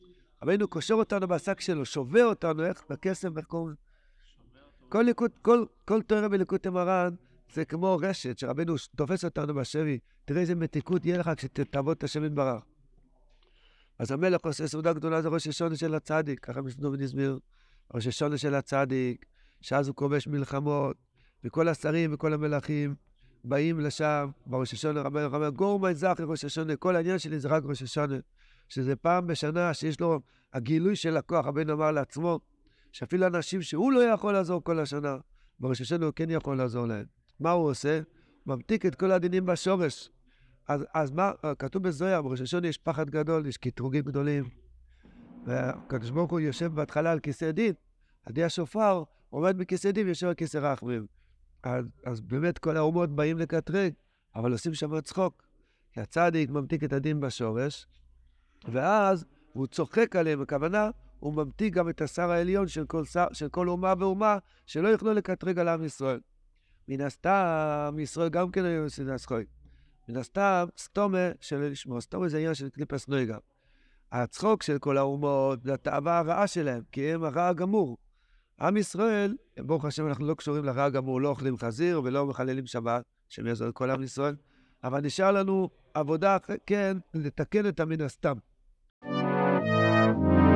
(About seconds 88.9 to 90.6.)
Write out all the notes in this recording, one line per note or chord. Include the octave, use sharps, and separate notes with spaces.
C#3 F#3 B3 D4 D5
A2 E3 A3 D#5
F2 D3 G3 C4 D#4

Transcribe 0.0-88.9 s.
רבנו קושר אותנו בשק שלו, שובר אותנו, איך, בקסם, איך קוראים? כל, ליקוד, כל, כל תואר בליקוטי מרן זה כמו רשת שרבנו תופס אותנו בשבי. תראה איזה מתיקות יהיה לך כשתעבוד את השם יתברך. אז המלך עושה סעודה גדולה זה ראש השונה של הצדיק, ככה משנובן הסביר. ראש השונה של הצדיק, שאז הוא כובש מלחמות, וכל השרים וכל המלכים באים לשם, בראש השונה, רבי רבי גורמי זכי ראש השונה, כל העניין שלי זה רק ראש השונה. שזה פעם בשנה שיש לו הגילוי של הכוח, רבינו אמר לעצמו, שאפילו אנשים שהוא לא יכול לעזור כל השנה, בראש השונה הוא כן יכול לעזור להם. מה הוא עושה? ממתיק את כל הדינים בשורש. אז, אז מה, כתוב בזויה, בראש השונה יש פחד גדול, יש קטרוגים גדולים. והקדוש ברוך הוא יושב בהתחלה על כיסא דין, עדי השופר עומד בכיסא דין ויושב על כיסא רחמים. אז, אז באמת כל האומות באים לקטרג, אבל עושים שם צחוק. כי הצדיק ממתיק את הדין בשורש, ואז הוא צוחק עליהם, הכוונה, הוא ממתיק גם את השר העליון של כל, שר, של כל אומה ואומה, שלא יוכלו לקטרג על עם ישראל. מן הסתם, ישראל גם כן היו עושים הצחוק. מן הסתם, סתומה שלא לשמוע. סתומה זה עניין של קליפס נויגה. הצחוק של כל האומות זה התאווה הרעה שלהם, כי הם הרע הגמור. עם ישראל, ברוך השם, אנחנו לא קשורים לרע הגמור, לא אוכלים חזיר ולא מחללים שבת, שהם יעזור לכל עם ישראל, אבל נשאר לנו עבודה, כן, לתקן את המן הסתם.